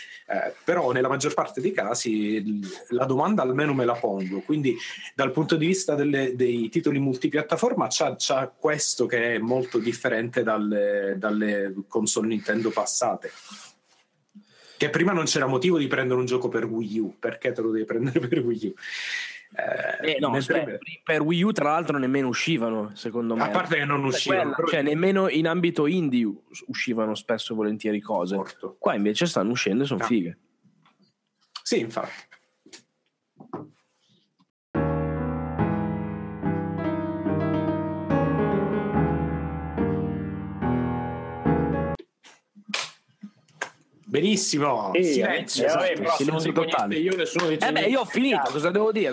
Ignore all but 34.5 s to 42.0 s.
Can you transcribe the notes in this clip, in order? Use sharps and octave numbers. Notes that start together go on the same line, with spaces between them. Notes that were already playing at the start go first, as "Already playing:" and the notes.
D#2 D#3 C#4
B3
G#2 E3
G2 E3
E4
D#4
G2 D#3 D#4
E4
D#4
D#4
E2 D#3 C#4
C#4
G#3
G3
G#3
D#2 C#3 E3
G2 D#3 A#3
E2 B2
D#2 C#3 E3 A#3
C#4